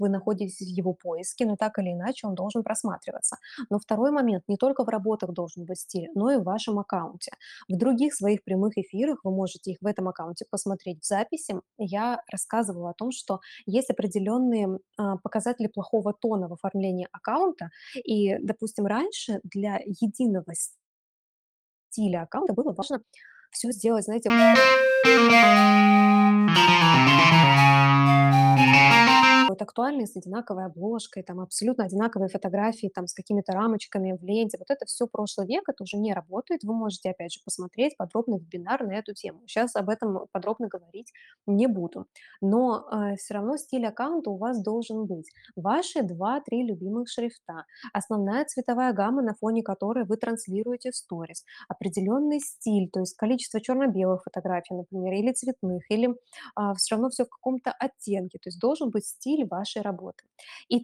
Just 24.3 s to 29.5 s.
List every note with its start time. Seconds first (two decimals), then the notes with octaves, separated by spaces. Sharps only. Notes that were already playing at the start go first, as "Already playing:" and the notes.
Already playing: A#3
24.38 E5
24.55 C4 C5
25.05 C4 A#4
25.17 A#3
25.30 A#3 F5
25.43 G#3
25.56 G5
26.48 E3
26.56 F3 A#5
26.68 F3
26.81 E3 A#5
26.94 C3
27.06 C#3 C6
27.19 E3
27.31 E3 A#5
27.43 C#3
27.56 G#5
28.06 F5
28.31 G5
28.56 C3 G#5
28.67 A#5
28.73 C#3 G#5
28.90 A#3 A#5
29.07 C4 A#5
29.23 C4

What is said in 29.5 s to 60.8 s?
вот актуальной с одинаковой обложкой, там абсолютно одинаковые фотографии, там с какими-то рамочками в ленте. Вот это все прошлый век, это уже не работает. Вы можете, опять же, посмотреть подробный вебинар на эту тему. Сейчас об этом подробно говорить не буду. Но э, все равно стиль аккаунта у вас должен быть. Ваши два-три любимых шрифта, основная цветовая гамма, на фоне которой вы транслируете сторис, определенный стиль, то есть количество черно-белых фотографий, например, или цветных, или а, все равно все в каком-то оттенке, то есть должен быть стиль вашей работы. И